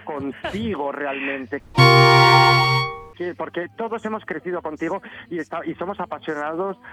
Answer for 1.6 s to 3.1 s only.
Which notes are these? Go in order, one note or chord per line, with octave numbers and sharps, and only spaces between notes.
C3 F4 G4 A#4 C#6